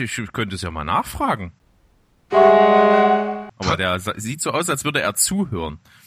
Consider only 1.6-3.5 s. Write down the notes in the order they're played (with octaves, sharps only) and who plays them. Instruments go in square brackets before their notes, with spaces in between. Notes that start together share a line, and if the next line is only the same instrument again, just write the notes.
[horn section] G3 G#3 [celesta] G4 E5 C#6 [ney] F#5